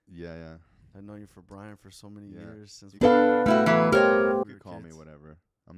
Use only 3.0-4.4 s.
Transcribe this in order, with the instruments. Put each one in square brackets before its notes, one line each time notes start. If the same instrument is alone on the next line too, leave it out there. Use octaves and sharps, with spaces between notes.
[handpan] B3 B4 F5 [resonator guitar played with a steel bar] D4 A4
[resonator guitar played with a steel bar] G3 E4 F#4 [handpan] A3
[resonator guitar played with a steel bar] E3 F#3 B4
[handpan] G4 C5 [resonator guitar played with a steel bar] A#4 C#5 D#5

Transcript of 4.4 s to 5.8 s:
were. Kids. You we could call kids. me whatever. I'm